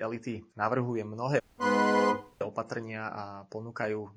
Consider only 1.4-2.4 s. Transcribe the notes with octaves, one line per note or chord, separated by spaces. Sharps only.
G#2 B3 B4 C6 F#6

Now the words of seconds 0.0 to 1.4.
elity navrhuje mnohé